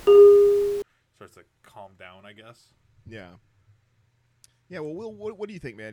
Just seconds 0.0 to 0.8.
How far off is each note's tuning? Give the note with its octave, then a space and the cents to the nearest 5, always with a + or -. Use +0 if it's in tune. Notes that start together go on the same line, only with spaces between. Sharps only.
G#4 -40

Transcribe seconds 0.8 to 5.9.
starts to calm down. I guess. yeah, yeah. Well, Will, what, what do you think, man?